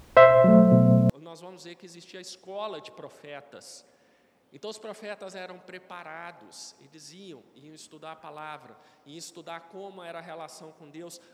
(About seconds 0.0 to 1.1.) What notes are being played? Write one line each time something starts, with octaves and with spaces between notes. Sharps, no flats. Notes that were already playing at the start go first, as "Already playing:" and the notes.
B2 C5 E5
F#3 A3
B2